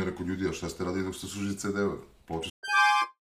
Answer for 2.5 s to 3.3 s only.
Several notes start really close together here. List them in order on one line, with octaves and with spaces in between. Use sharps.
G6 G#5 D6 C6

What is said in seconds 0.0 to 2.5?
je rekao ljudi, a šta ste radili dok ste služili CD-ove? Ploče